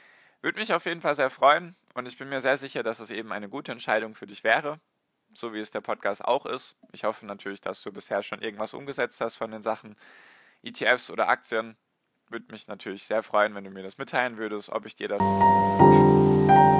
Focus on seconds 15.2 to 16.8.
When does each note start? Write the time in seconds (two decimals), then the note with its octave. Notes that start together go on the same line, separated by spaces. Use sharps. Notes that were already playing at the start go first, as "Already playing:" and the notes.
Already playing: G2 G3 A#5
15.41 A#5
15.79 F2 D3 G3 A#5
16.49 G5
16.56 A#5